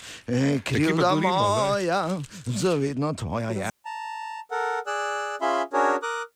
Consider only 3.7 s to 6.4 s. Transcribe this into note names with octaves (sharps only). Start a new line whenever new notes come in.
A5 A#5
A4 A#4 F#5
G#4 D5 E6 F#6
C#4 F4 G#4 E5 B5 C6
C#4 D4 F#4 G#4 A#4 C#5
A#4 D6 D#6 F#6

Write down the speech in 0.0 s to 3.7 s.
e, krivda zdaj? moja, zavedno tvoja je.